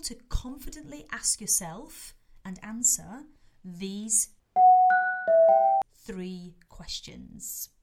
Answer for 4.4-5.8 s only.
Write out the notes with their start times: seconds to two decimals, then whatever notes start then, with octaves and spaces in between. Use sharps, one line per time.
4.56 F#5
4.90 F#6
5.28 E5
5.49 G5